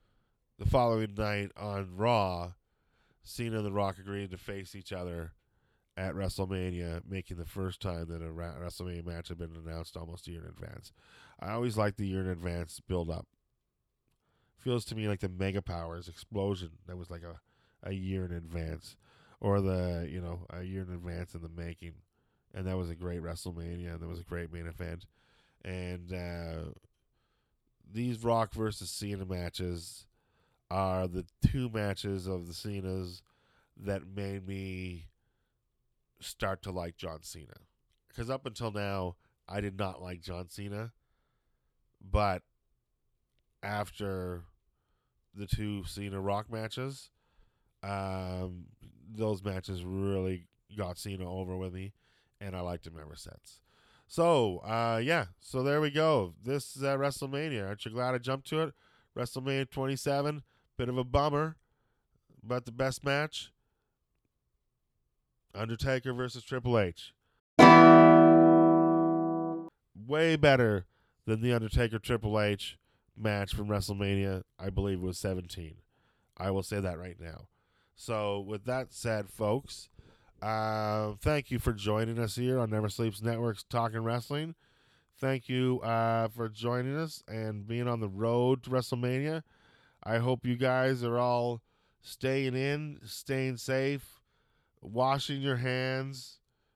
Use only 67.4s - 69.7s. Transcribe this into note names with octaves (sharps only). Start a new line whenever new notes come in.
E3 G3 B3 E4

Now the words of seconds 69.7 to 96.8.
Way better than the Undertaker Triple H match from WrestleMania, I believe was 17. I will say that right now. So, with that said, folks, uh, thank you for joining us here on Never Sleeps Network's Talking Wrestling. Thank you uh, for joining us and being on the road to WrestleMania. I hope you guys are all staying in, staying safe, washing your hands,